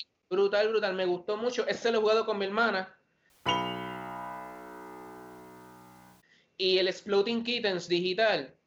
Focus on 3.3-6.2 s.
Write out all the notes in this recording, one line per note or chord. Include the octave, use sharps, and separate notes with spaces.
B1 B5 C#7 F7 G7